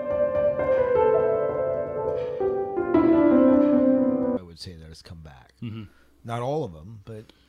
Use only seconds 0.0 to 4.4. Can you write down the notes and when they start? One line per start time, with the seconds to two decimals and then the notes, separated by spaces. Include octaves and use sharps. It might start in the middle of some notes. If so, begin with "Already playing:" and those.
Already playing: C5 D5
0.10 D5
0.35 D5
0.59 C5
0.78 B4
0.95 A4
1.14 E5
1.32 D5
1.49 C5
1.68 D5
1.86 D5
1.96 A4
2.04 B4
2.40 G4
2.77 F4
2.94 E4
3.13 D4
3.31 C4
3.48 D4
3.73 C4
3.97 B3
4.21 B3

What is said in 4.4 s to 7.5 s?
I would say that has come back. Mm-hmm. Not all of them, but